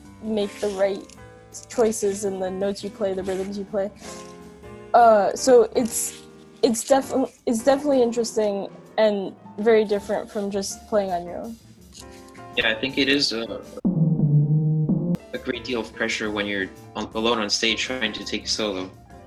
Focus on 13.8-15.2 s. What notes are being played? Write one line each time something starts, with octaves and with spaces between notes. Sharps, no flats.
F3
D#3
D3
D#3
F3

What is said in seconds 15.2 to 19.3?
a great deal of pressure when you're on, alone on stage trying to take solo.